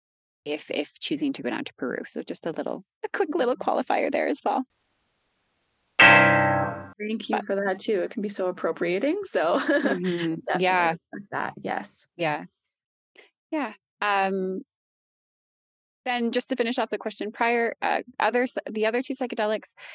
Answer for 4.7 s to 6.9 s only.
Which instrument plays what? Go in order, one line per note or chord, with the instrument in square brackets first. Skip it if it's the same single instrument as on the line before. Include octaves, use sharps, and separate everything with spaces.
[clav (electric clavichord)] G2 C3 C#4 D#4 E4 C5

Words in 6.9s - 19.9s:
Thank you but, for that too. It can be so appropriating. So mm-hmm. yeah. that. Yes. Yeah. Yeah. Um then just to finish off the question prior uh, others the other two psychedelics